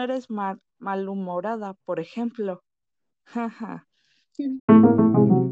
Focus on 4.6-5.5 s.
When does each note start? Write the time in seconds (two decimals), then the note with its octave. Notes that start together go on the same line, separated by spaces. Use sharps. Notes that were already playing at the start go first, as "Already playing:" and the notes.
4.68 A2 A3
4.83 A2 A#3
4.98 A2 A3
5.13 C3 G#3
5.29 C3 F#3